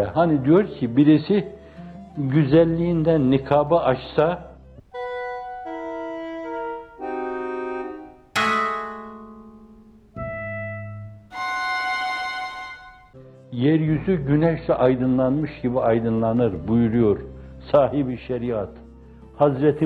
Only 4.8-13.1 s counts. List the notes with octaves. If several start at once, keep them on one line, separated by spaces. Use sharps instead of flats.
B4 F#5
E4 A#4
A#4
C4 D#4 F#4 G4
G#3 A3 F#4 G#4 E5
G#2 G#3 E5
F#5 C6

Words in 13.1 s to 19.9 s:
yeryüzü güneşle aydınlanmış gibi aydınlanır buyuruyor sahibi şeriat. Hazreti